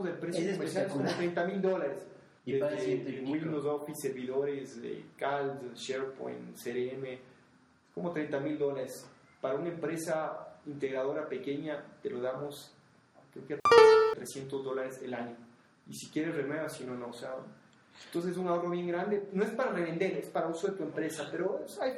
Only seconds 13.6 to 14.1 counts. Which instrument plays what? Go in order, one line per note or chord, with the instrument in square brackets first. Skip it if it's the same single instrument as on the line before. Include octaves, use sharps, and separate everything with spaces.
[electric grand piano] D6
A#4
A4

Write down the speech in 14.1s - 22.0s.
300 dólares el año. Y si quieres renuevas, si no, no. O sea, entonces es un ahorro bien grande. No es para revender, es para uso de tu empresa, pero hay